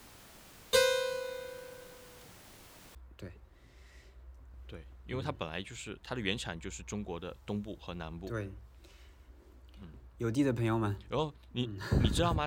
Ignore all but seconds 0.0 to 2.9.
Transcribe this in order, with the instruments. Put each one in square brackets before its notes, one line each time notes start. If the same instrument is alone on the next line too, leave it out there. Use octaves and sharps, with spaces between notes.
[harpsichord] B4 C5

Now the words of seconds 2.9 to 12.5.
对对，因为它本来就是它的原产就是中国的东部和南部。对。有地的朋友们，然后你你知道吗？